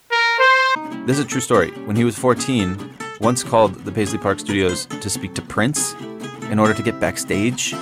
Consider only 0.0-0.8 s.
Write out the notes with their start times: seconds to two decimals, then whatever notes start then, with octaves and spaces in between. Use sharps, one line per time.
0.11 A#4
0.39 C5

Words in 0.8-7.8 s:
This is a true story. When he was 14, once called the Paisley Park Studios to speak to Prince in order to get backstage.